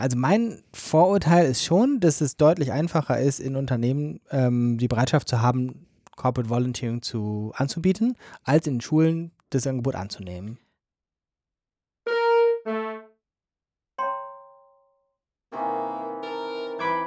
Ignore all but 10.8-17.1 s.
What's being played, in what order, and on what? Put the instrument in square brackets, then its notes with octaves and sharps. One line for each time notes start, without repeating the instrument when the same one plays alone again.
[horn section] A#4
A3
[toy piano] C#5 G5 A#5 C6
[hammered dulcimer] C3 D#3 E3 [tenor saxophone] A#3
[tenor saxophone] A#4 [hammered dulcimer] A5
[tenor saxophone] E3 [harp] B5 D6 G#6